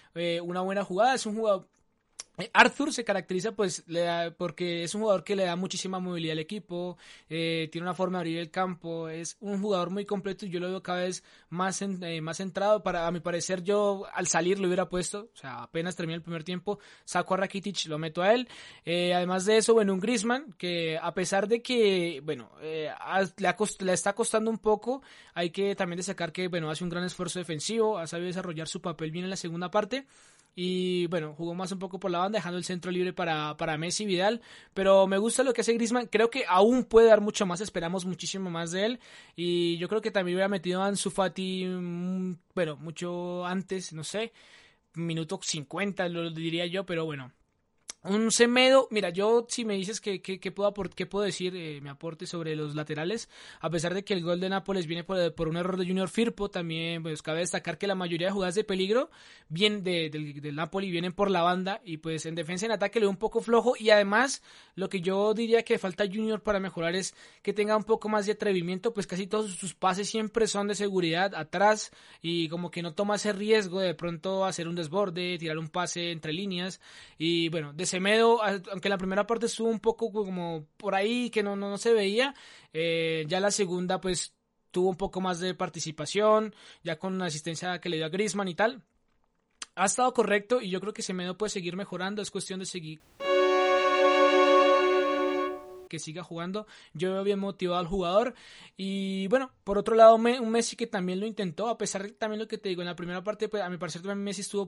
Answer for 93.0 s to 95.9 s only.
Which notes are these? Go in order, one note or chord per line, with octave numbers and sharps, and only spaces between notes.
D4 F#4 C#5